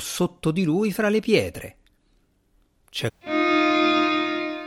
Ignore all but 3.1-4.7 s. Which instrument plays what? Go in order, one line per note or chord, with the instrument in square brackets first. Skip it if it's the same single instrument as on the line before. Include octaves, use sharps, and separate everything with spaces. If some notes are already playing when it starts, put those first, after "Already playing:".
[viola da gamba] D#4 F4